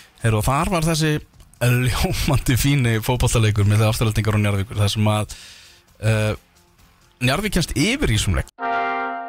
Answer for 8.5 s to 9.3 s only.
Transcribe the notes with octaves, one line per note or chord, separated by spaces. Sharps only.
C4 G4 A#4 F5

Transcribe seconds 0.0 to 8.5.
Heru, og þar var þessi ljómandi fíni fótballtaleikur með það afturhaldingar og Njarðvíkur þar sem að uh, Njarðvík kemst yfir í þessum leik.